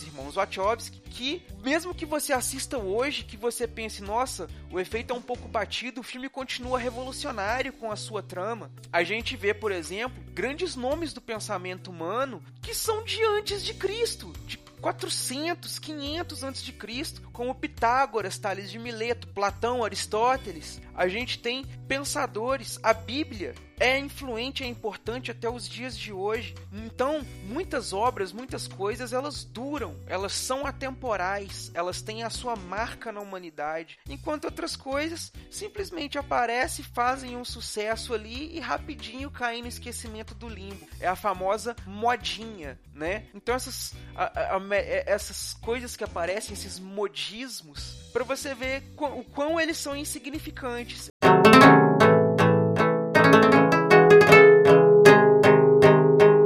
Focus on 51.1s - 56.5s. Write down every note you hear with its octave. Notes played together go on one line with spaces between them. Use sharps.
C3 D#3 F#3 A3
A3
C4
C3 D#3 F#3 A3 C#4
A2 E3 A3
A2 E3 A3
A2 E3 A3
A2 E3 A3 D#4
C#4
A3
C4
C#3 E3 G#3 C#4
E4
C#3 E3 G#3 F#4
G#4
G#4
C#3 E3 G#3 A4
C#3 E3 G#3
C3 D#3 G#3 G#4
C3 D#3 G#3
C3 D#3 G#3
C3 D#3 G#3